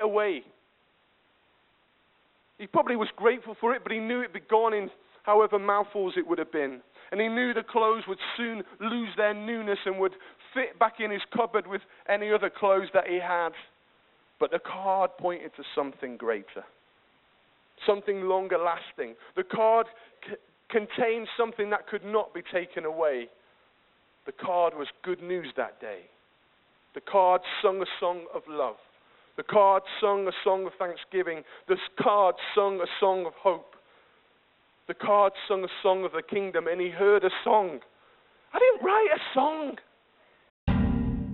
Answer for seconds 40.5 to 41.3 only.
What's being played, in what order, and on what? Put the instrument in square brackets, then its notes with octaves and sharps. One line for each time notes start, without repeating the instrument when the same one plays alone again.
[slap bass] E1 C2 G3 A#3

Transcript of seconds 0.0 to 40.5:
away. He probably was grateful for it, but he knew it'd be gone in however mouthfuls it would have been. And he knew the clothes would soon lose their newness and would fit back in his cupboard with any other clothes that he had. But the card pointed to something greater, something longer lasting. The card c- contained something that could not be taken away. The card was good news that day. The card sung a song of love. The card sung a song of thanksgiving. The card sung a song of hope. The card sung a song of the kingdom, and he heard a song. I didn't write a song.